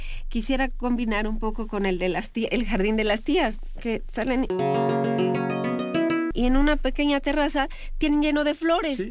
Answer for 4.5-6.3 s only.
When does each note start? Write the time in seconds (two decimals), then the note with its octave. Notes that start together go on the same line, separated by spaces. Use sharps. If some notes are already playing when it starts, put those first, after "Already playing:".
Already playing: F#3
4.59 C#3
4.74 A#3
4.89 A#3
5.04 A#3
5.18 F#3
5.35 C#4
5.50 D#5
5.64 B3
5.79 D#5
5.94 E4
6.10 E4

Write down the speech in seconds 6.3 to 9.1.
y en una pequeña terraza tienen lleno de flores.